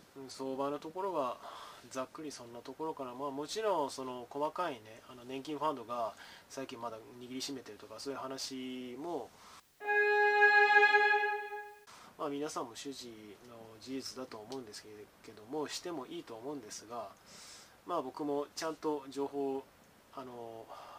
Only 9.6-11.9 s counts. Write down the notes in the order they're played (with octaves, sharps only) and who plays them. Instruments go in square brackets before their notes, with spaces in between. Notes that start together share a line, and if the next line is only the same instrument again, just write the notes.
[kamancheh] G#4 G#5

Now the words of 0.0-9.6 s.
相場のところはざっくりそんなところから、まあ、もちろんその細かいねあの年金ファンドが最近まだ握りしめてるとかそういう話も、